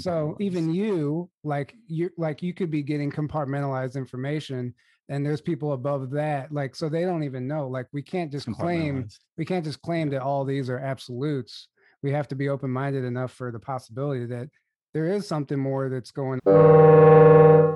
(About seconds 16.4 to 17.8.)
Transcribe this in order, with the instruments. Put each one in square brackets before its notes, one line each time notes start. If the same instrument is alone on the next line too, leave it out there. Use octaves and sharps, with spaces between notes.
[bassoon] G2 [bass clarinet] D#3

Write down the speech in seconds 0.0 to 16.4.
so even you, like you, like you could be getting compartmentalized information, and there's people above that, like so they don't even know. Like we can't just claim we can't just claim that all these are absolutes we have to be open minded enough for the possibility that there is something more that's going